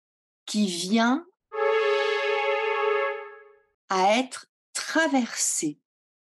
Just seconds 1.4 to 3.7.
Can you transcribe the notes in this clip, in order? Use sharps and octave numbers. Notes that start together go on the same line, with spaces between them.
G#4 A4 C#5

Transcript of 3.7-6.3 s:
à être traversée